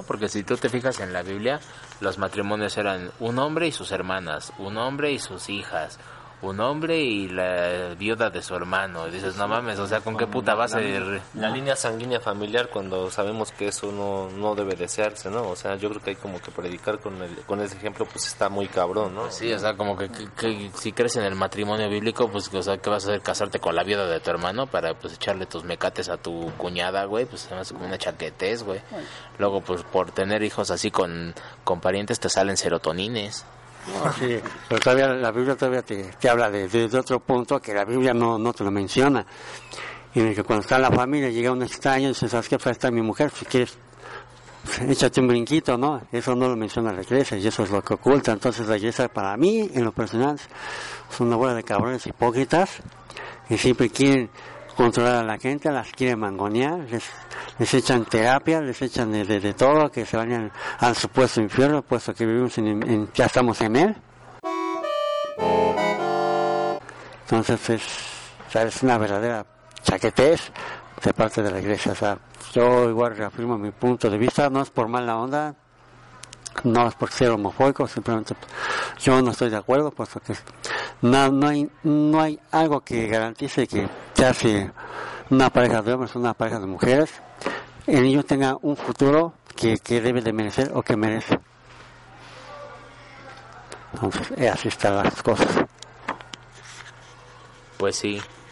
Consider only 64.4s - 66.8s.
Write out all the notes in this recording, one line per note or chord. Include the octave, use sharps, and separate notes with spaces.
E4 F#4
D5 D#5
F2 C3 G#3 A4
F3 G#3 D#4 F#5 B5
D3 G3 F4